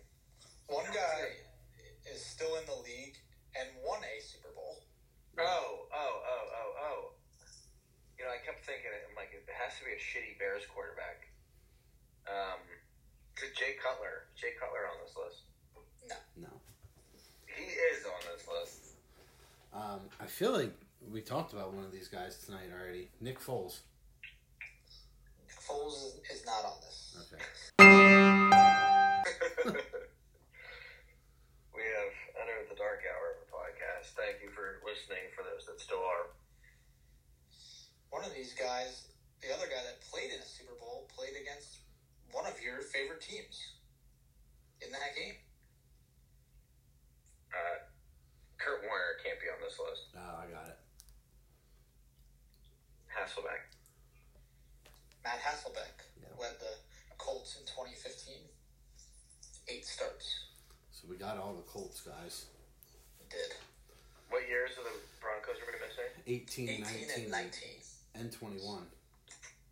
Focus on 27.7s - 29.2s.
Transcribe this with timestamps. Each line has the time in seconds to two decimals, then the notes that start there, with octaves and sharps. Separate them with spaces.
27.79 G3 D#6 C7 E7
28.52 G5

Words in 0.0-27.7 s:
like One guy is still in the league and won a Super Bowl. oh oh oh oh oh. You know, I kept thinking it. I'm like, it has to be a shitty Bears quarterback. Um, is Jay Cutler? Jay Cutler on this list? No. No. He is on this list. Um, I feel like we talked about one of these guys tonight already. Nick Foles. Nick Foles is, is not on this.